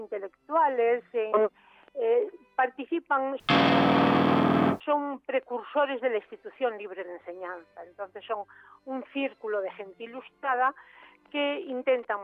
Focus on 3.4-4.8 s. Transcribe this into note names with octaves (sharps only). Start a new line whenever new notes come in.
G2 C#3